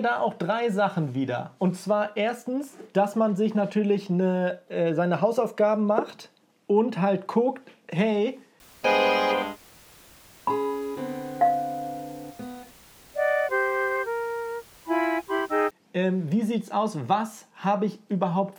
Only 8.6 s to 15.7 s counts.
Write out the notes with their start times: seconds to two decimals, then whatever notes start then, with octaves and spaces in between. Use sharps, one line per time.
8.85 G2 G#3 B3 G#4 C5 G5 G#5 C6
10.47 C#4 G#4 B5
10.97 D3 B3 C4
11.41 F5
12.39 B3
13.16 D5 D#5 F#5
13.50 G4 C5 G6
14.05 A#4
14.88 E4 F4 G#5 B5
15.28 E4 G4 B5 C6
15.50 D#4 G#4 G5 E6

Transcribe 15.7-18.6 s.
ähm, wie sieht's aus? Was habe ich überhaupt